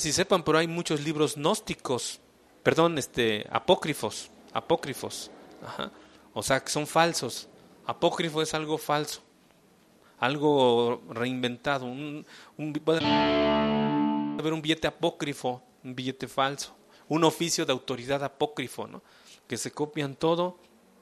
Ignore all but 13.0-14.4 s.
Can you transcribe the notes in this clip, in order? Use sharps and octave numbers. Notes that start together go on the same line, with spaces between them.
D3 A3